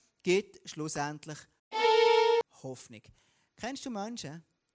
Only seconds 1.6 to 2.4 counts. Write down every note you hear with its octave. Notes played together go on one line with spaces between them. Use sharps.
A4 A#4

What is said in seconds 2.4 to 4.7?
Hoffnung. Kennst du Menschen,